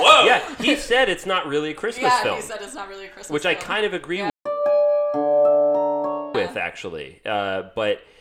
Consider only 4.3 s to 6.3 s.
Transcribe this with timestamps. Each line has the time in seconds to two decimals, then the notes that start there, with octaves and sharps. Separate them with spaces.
4.45 D5
4.66 G#5
5.14 D3
5.45 E5
5.74 A#5
6.04 C#5